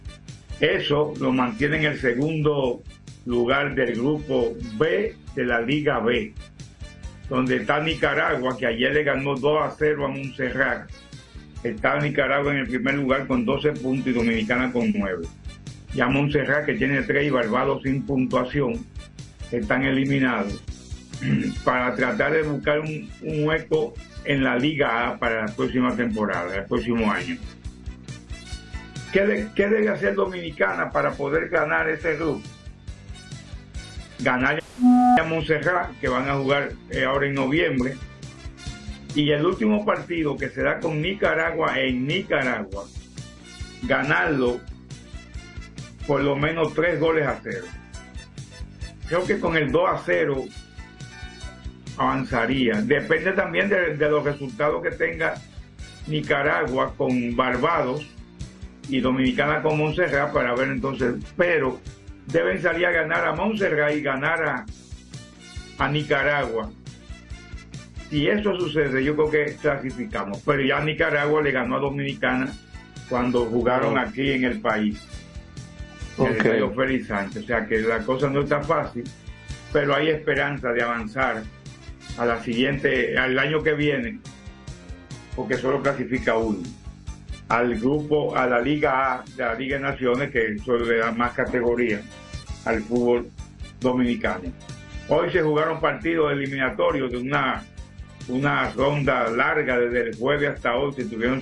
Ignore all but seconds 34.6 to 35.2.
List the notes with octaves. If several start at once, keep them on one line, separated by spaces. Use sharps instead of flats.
B3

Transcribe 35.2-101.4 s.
a Montserrat, que van a jugar eh, ahora en noviembre, y el último partido que será con Nicaragua en Nicaragua, ganarlo por lo menos tres goles a cero. Creo que con el 2 a 0 avanzaría. Depende también de, de, los resultados que tenga Nicaragua con Barbados y Dominicana con Montserrat para ver entonces, pero deben salir a ganar a Montserrat y ganar a, a Nicaragua. Si eso sucede, yo creo que clasificamos. Pero ya Nicaragua le ganó a Dominicana cuando jugaron aquí en el país. Okay. El Félix Sánchez. O sea que la cosa no está fácil, pero hay esperanza de avanzar a la siguiente, al año que viene, porque solo clasifica uno, al grupo, a la Liga A de la Liga de Naciones, que solo le da más categoría al fútbol dominicano. Hoy se jugaron partidos eliminatorios de una, una ronda larga desde el jueves hasta hoy, se estuvieron